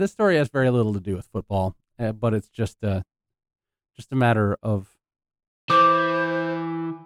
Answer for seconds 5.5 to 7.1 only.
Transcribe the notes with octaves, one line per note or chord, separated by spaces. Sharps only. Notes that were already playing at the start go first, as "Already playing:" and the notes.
E3 C5 D6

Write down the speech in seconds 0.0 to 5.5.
This story has very little to do with football, uh, but it's just a just a matter of.